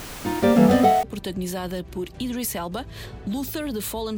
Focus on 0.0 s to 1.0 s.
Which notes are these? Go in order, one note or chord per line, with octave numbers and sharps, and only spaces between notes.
D#4 F4
A#3 G4 C5 D5
E3 G3 A3 A#3 C#4
B3 C4 B4 D5 D#5
A4 D#5 E5 F#5